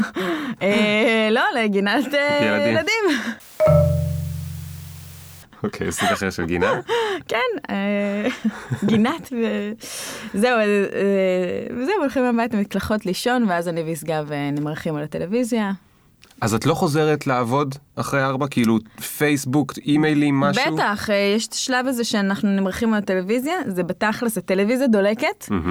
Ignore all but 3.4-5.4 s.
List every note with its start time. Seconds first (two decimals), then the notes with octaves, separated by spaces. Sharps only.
3.60 D#5
3.66 F2 C3 D#3 D5